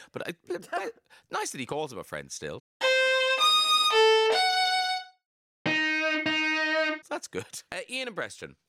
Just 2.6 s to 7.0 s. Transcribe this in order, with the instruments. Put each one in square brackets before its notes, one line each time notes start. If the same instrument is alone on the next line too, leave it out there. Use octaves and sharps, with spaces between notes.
[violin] C5
D#6
A4
F#5
[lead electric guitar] D#4
D#4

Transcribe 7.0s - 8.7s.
That's good. Uh, Ian and Preston.